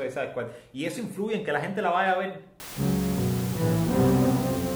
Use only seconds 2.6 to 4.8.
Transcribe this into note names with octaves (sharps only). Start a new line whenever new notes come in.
C#2 F#3
F#2 B2
A#1 A2 E3
B1 F#2 C3 G3 B3 C4
F2 C4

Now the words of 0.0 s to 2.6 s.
Suicide Squad. Y eso influye en que la gente la vaya a ver